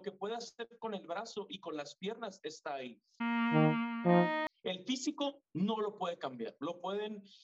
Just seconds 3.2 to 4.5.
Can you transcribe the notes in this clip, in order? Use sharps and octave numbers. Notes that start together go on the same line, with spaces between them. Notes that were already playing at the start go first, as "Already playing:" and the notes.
Already playing: A#3
D#3
F3 D#4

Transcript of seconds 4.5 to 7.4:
El físico no lo puede cambiar, lo pueden,